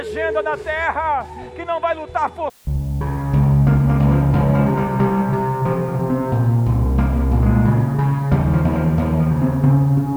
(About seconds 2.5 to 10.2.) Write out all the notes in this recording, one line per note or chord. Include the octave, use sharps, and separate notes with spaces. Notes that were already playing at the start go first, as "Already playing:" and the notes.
C#2
C#3
C#2
C#2 A#3
A#3
C#2
F3
C#2 F3
F3
C3
G3
C3 G3
C3
C3 F3
F3
C3
C4
A#2
C2
C2 A#3
A#2
G#3
C#3
C#3
D#2 G3
F3
D#2
F3
D#2 F3
F3
C#3
C4
C#3 C4
C#3